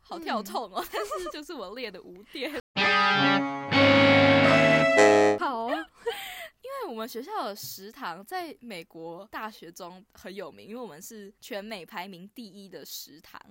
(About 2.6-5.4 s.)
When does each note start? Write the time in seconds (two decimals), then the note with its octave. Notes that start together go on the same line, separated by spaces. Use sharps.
2.78 G3 G#4
3.16 C#3 C#4
3.72 D#2 G#2 C4 C#4 F#5
4.45 E5
4.97 G#2